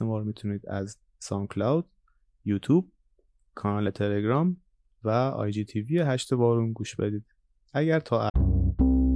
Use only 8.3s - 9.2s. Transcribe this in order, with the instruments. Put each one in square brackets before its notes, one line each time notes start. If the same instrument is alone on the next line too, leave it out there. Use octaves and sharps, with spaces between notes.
[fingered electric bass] C2 F#2
C2 C4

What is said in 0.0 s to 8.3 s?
ما رو می‌تونید از سان کلاود، یوتیوب، کانال تلگرام و آی جی تیوی هشت بارون گوش بدید. اگر تا